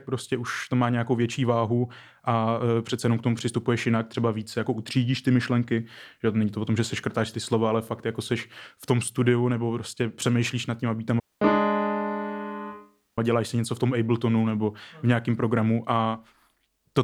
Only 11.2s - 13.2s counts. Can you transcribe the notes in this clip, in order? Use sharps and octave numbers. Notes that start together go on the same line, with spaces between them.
G#3 D4